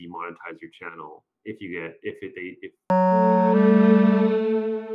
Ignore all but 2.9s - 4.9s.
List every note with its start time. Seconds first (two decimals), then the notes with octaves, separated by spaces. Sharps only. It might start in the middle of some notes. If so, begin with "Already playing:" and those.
Already playing: F#3
3.10 A3
3.53 G3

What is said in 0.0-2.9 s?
demonetize your channel if you get if it they if